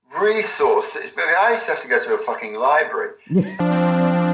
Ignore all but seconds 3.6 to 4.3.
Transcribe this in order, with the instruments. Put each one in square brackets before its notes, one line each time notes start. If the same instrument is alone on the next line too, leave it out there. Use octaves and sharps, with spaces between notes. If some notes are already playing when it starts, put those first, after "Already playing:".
Already playing: [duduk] F3 [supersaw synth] D4
[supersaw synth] C4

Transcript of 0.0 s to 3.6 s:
resource. That is, I, mean, I used to have to go to a fucking library and